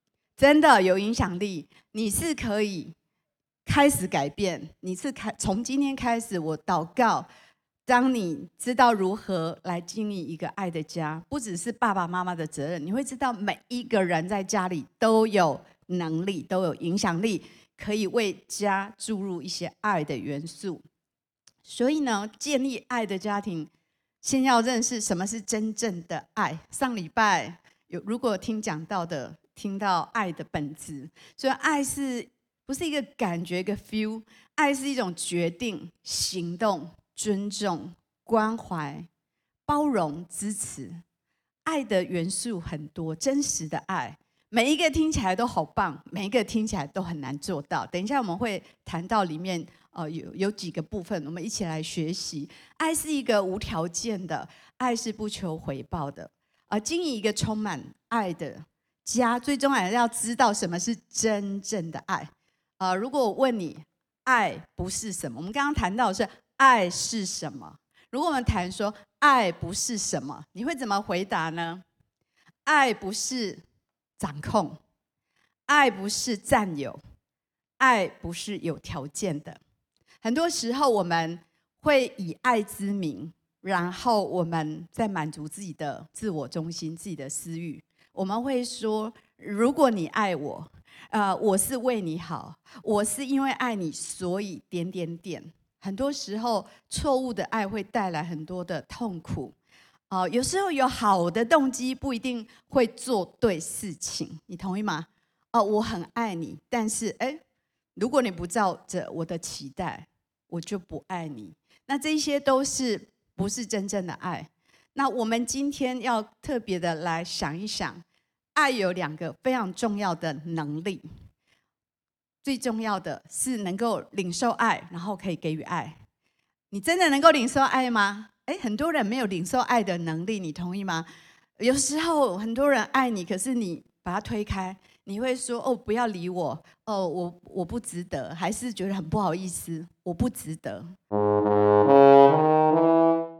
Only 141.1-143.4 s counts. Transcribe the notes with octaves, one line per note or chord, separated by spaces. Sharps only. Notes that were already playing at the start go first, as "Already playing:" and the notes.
Already playing: G#2
G#2
C#3
D#3
E3